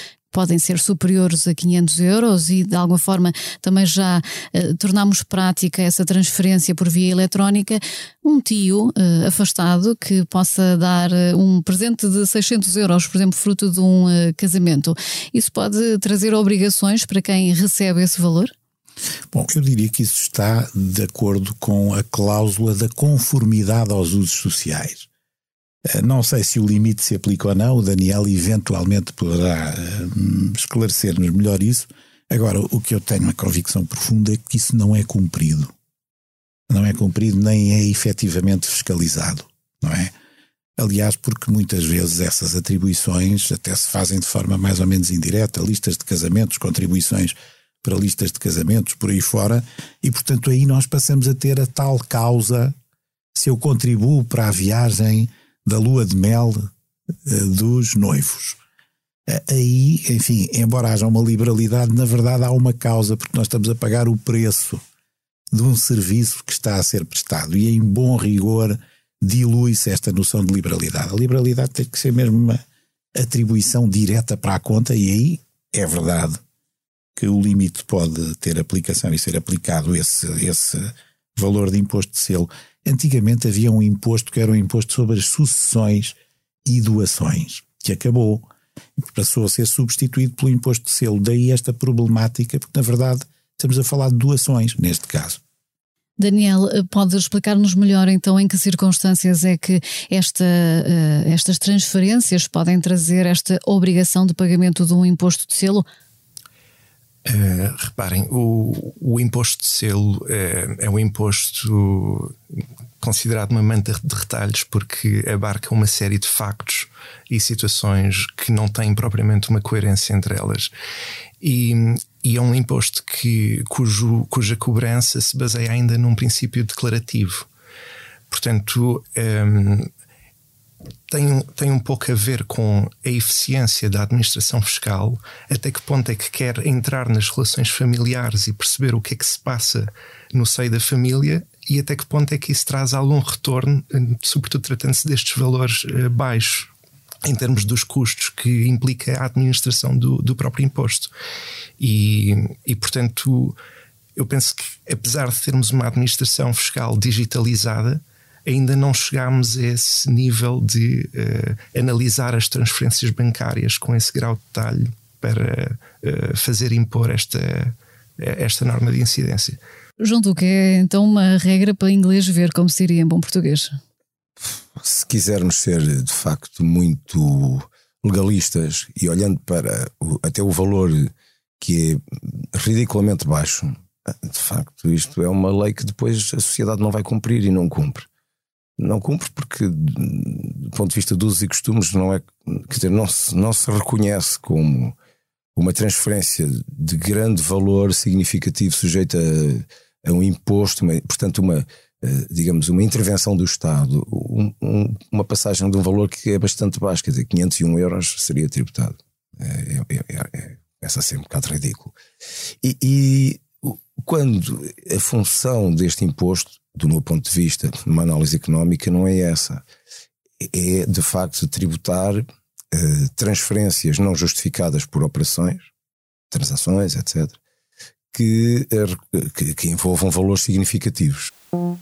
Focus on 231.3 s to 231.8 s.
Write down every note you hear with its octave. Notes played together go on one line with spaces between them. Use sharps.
F3